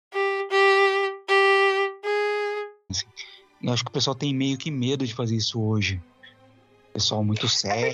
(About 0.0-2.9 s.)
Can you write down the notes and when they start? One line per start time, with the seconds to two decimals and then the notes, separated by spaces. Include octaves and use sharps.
0.13 G4
0.51 G4
1.28 G4
2.04 G#4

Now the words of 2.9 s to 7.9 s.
Assim. Eu acho que o pessoal tem meio que medo de fazer isso hoje. Pessoal muito É sério.